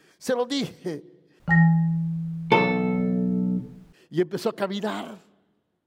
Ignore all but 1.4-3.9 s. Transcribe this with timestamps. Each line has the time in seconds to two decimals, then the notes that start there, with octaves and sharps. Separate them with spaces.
1.48 E3 G#5 A#6
2.52 B1 A4